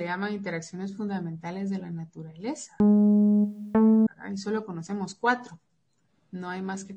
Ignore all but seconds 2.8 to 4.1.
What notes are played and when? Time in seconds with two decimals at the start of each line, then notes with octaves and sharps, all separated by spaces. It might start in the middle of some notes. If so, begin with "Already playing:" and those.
Already playing: G#3
3.75 A3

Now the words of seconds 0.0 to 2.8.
le llaman interacciones fundamentales de la naturaleza,